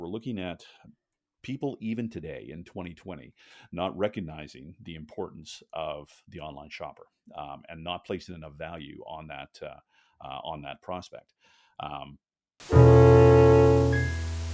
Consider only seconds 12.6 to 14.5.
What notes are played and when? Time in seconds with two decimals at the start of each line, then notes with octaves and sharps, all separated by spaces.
12.72 E2 B2 C#4 F4 A4
13.92 G#6 C7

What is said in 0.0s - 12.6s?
we're looking at people even today in 2020 not recognizing the importance of the online shopper um, and not placing enough value on that uh, uh, on that prospect um,